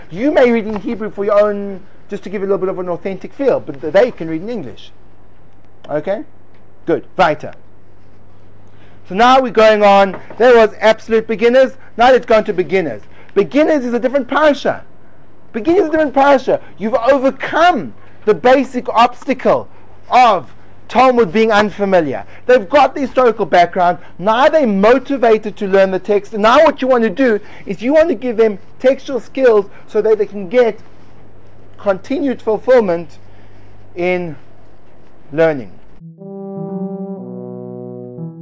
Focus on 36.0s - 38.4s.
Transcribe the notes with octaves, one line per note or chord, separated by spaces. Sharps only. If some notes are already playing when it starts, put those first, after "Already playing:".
Already playing: E3
G3
E3
F#3
B2
E3